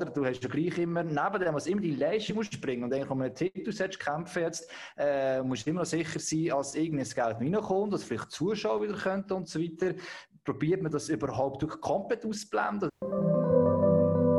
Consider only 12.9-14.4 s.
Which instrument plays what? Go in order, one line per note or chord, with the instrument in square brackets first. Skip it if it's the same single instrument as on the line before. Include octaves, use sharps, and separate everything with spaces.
[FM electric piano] G3 C5
D5
E3 C5
B3 C5
B4
G2 C5
G3 D5
E3 D5
B3
B4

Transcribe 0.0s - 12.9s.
Du hast ja gleich immer, neben dem, was immer die Leistung musst bringen. Und eigentlich, man einen Titel solltest kämpfen jetzt, äh, musst du immer noch sicher sein, als irgendein Geld reinkommt, dass vielleicht Zuschauer wieder könnten und so weiter. Probiert man das überhaupt wirklich komplett auszublenden?